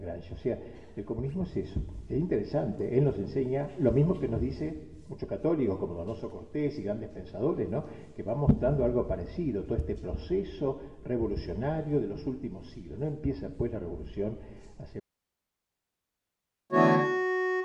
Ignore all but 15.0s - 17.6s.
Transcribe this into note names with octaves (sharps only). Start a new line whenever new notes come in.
D3 E3 A3 B3 F#4 C#5
F#4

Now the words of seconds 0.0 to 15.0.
Gramsci. O sea, el comunismo es eso. Es interesante. Él nos enseña lo mismo que nos dice muchos católicos, como Donoso Cortés y grandes pensadores, ¿no? que va mostrando algo parecido, todo este proceso revolucionario de los últimos siglos. No empieza pues la revolución hace